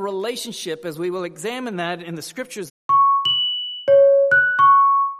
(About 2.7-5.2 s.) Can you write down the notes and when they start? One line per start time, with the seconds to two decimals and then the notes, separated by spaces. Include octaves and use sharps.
2.89 C#6
3.25 F#7
3.88 C#5
4.31 F#6
4.59 C#6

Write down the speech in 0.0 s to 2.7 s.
relationship, as we will examine that in the scriptures